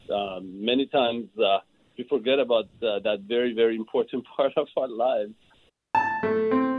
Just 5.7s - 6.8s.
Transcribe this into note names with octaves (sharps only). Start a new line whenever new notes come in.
A5
A3
C4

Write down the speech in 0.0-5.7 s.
Um, many times uh, we forget about uh, that very, very important part of our lives.